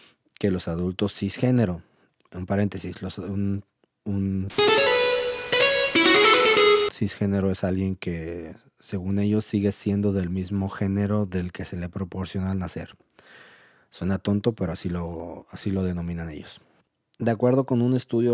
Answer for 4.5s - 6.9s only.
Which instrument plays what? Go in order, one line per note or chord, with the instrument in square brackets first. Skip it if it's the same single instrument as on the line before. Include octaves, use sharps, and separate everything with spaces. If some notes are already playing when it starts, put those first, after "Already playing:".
[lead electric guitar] G#4
A4
C#5
B4
B4
C#5
E4
F#4
G#4
A4
B4
A4
G#4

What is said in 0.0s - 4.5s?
que los adultos cisgénero. En paréntesis, un, un